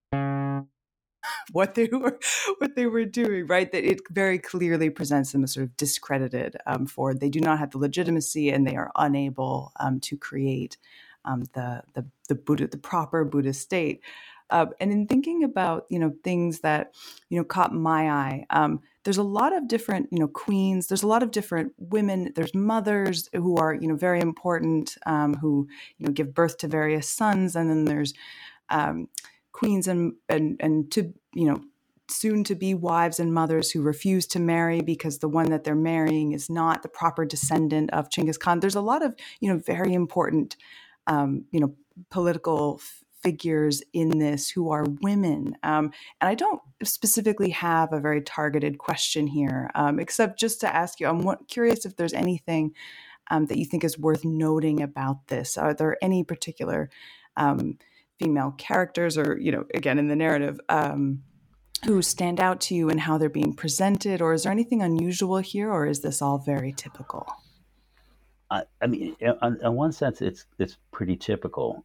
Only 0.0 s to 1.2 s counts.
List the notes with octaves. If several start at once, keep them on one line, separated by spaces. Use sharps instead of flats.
C#3